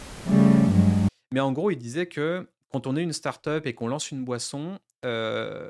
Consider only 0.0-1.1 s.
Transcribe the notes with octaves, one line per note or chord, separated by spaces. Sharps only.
C#3 F3 G3 A3
G2 F#3 G#3